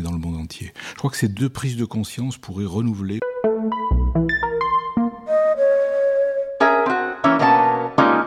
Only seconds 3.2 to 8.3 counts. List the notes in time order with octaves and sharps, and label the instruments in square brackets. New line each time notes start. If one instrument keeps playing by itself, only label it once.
[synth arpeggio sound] B4
A3
B5
B1
E3
A6
A#4
C6
A#3
[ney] D#5
C#5
[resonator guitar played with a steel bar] C#4 G#4 A#4 E5
C4 F#4
E3 A#3 C#4 C#5 E5
B2 A#3 B3 C#4 D4 A5
G3 G#3 A#3 C#4 D#4 F4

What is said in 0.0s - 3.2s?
dans le monde entier. Je crois que ces deux prises de conscience pourraient renouveler,